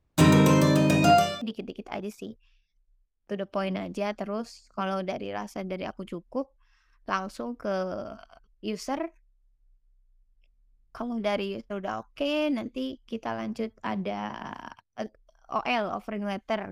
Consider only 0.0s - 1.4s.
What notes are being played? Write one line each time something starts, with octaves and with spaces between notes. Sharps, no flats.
D3 G3 C4 D#4 A#4
A#4
C5
D5
D#5
D#5
F5
D5